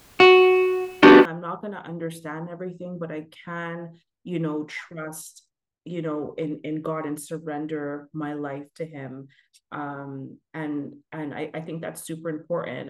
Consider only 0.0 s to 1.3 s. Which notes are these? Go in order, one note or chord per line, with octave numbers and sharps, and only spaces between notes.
F#4
B3 D4 F#4 G4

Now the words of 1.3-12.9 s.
I'm not going to understand everything but i can you know trust you know in in god and surrender my life to him. Um and and i, I think that's super important.